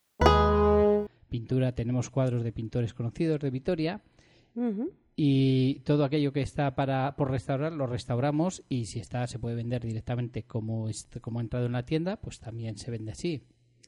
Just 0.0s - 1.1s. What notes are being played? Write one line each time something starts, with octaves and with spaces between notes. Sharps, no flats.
D#2 G#3 G#4 B4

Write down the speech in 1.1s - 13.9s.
Pintura tenemos cuadros de pintores conocidos de Vitoria. Ujú. Y todo aquello que está para por restaurar lo restauramos y si está se puede vender directamente como como ha entrado en la tienda pues también se vende así